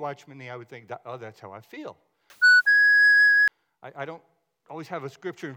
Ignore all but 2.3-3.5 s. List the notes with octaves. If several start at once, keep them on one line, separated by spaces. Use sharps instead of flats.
F#6
G#6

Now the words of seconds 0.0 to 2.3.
Watchman Nee, I would think, oh, that's how I feel.